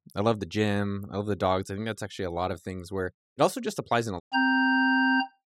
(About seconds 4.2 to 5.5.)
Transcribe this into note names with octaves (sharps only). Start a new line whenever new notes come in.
C4 A#5 G6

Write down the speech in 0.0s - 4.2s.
I love the gym. I love the dogs. I think that's actually a lot of things where it also just applies in a